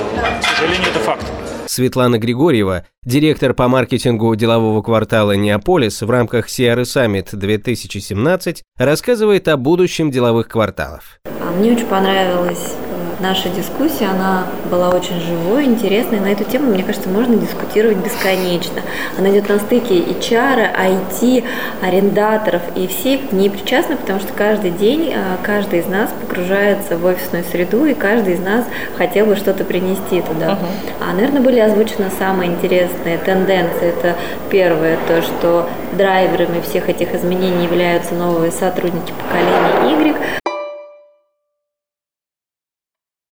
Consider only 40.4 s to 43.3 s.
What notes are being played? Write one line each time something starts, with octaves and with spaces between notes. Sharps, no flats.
D5 B5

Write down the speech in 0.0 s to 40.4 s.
К сожалению, это факт. Светлана Григорьева, директор по маркетингу делового квартала «Неаполис» в рамках CRE Summit 2017, рассказывает о будущем деловых кварталов. А мне очень понравилось наша дискуссия, она была очень живой, интересной. На эту тему, мне кажется, можно дискутировать бесконечно. Она идет на стыке HR, IT, арендаторов, и все к ней причастны, потому что каждый день а, каждый из нас погружается в офисную среду, и каждый из нас хотел бы что-то принести туда. Uh-huh. А, наверное, были озвучены самые интересные тенденции. Это первое, то, что драйверами всех этих изменений являются новые сотрудники поколения Y.